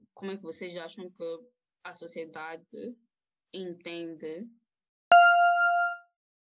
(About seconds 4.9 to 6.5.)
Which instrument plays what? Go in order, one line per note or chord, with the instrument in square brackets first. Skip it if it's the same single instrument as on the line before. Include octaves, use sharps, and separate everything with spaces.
[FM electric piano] F5 F6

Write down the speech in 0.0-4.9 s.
como é que vocês acham que a sociedade entende